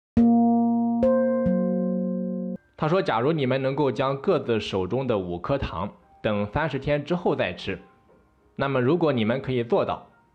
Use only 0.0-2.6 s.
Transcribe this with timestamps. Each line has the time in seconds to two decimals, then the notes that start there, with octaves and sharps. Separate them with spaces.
0.17 A#3
1.03 C5
1.46 F#3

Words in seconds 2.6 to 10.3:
：“她说，假如你们能够将各自手中的五颗糖等三十天之后再吃，那么如果你们可以做到，